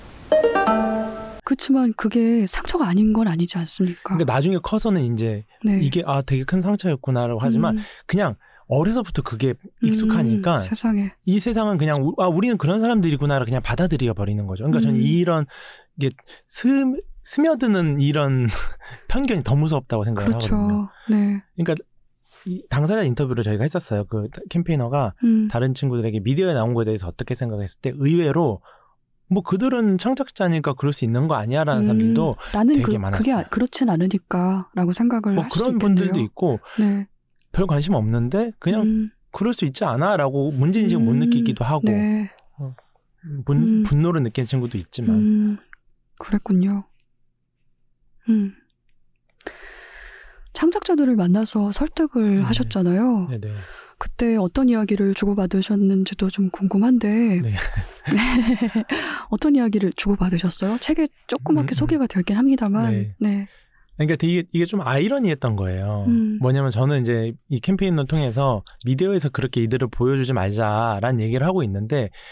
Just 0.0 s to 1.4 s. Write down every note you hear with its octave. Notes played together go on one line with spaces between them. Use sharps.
D#5
A#4
G4
A3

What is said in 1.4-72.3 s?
그렇지만 그게 상처가 아닌 건 아니지 않습니까? 그러니까 나중에 커서는 이제 네. 이게 아 되게 큰 상처였구나라고 하지만 음, 그냥 어려서부터 그게 익숙하니까 음, 세상에 이 세상은 그냥 우- 아 우리는 그런 사람들이구나를 그냥 받아들여 버리는 거죠. 그러니까 저는 음. 이런 이게 스 스며드는 이런 편견이 더 무섭다고 생각을 하거든요. 그렇죠. 네. 그러니까 이 당사자 인터뷰를 저희가 했었어요. 그 캠페이너가 음, 다른 친구들에게 미디어에 나온 거에 대해서 어떻게 생각했을 때 의외로 뭐 그들은 창작자니까 그럴 수 있는 거 아니야라는 음, 사람들도 나는 되게 그, 그게 많았어요. 아- 그렇진 않으니까라고 생각을 뭐 그런. 분들도 있고 네. 별 관심 없는데 그냥 음, 그럴 수 있지 않아라고 문제인식을 못 음, 느끼기도 하고 네. 분, 음. 분노를 느끼는 친구도 있지만 음, 그랬군요. 음. 창작자들을 만나서 설득을 네. 하셨잖아요. 네 네. 그때 어떤 이야기를 주고받으셨는지도 좀 궁금한데, 네. 어떤 이야기를 주고받으셨어요? 책에 조그맣게 음, 음. 소개가 되긴 합니다만, 네. 네. 그러니까 되게 이게 좀 아이러니했던 거예요. 음. 뭐냐면 저는 이제 이 캠페인을 통해서 미디어에서 그렇게 이들을 보여주지 말자라는 얘기를 하고 있는데